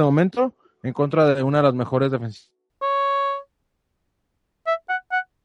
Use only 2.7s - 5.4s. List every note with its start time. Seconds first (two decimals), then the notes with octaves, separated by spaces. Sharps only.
2.82 C#5
4.67 E5
4.89 F#5
5.12 F#5